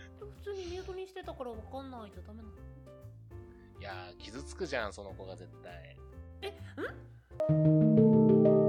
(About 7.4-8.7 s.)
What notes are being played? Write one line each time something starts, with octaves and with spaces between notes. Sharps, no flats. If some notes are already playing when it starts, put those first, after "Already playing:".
Already playing: D#5
D#3
D#3
A3
B2 A4
B2 G4
B2 G4
A3 D#5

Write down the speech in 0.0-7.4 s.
普通にミュートにしてたから分かんないじゃダメなのいやー、傷つくじゃん、その子が絶対。